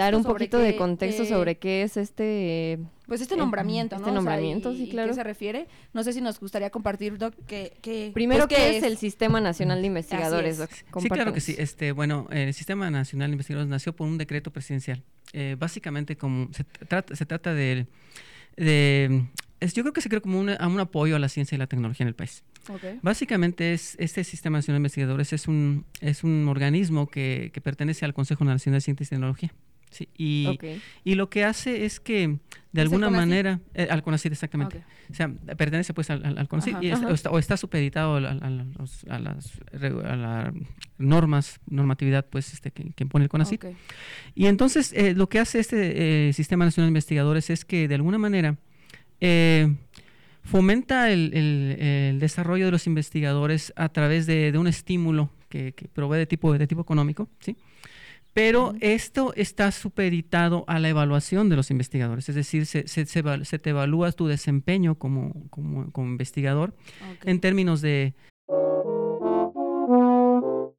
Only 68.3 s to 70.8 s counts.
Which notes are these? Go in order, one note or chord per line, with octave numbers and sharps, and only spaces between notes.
D#3 D4 F#4 C#5
E3 G#3 A#4
F2 A3 E4 F4
C#4 F4
B3
C3 C4 E4 G4 A4 C5